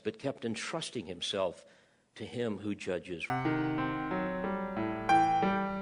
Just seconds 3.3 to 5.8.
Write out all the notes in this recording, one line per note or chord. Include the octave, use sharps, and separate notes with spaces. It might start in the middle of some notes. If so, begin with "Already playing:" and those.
Already playing: C3 F#5
D#3
C4
F#3
G3
A2
E3 G5
G3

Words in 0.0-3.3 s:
but kept entrusting himself to him who judges